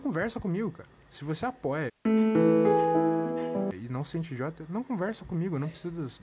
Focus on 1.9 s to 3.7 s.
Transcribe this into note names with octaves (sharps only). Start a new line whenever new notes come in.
A3
E3
G#4
E4
B3
G3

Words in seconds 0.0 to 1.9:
conversa comigo, cara. Se você apoia